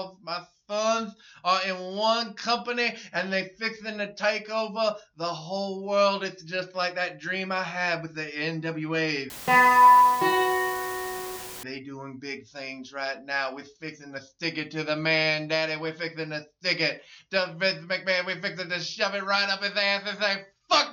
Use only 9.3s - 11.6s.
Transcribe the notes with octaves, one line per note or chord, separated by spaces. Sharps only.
B3
F#4